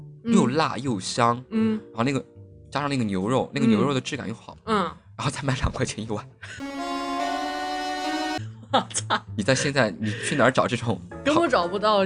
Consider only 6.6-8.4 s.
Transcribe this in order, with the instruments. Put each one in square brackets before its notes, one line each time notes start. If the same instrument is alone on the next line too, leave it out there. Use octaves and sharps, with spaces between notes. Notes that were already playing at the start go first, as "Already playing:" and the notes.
Already playing: [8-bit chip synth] C#4
[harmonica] F4
[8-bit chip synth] D4 [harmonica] F#4
[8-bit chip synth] D#4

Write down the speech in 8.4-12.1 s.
我操！你在现在你去哪儿找这种？根本找不到。